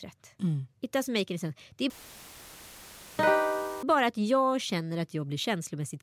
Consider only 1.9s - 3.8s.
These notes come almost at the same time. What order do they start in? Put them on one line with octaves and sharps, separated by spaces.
D#4 B4 G4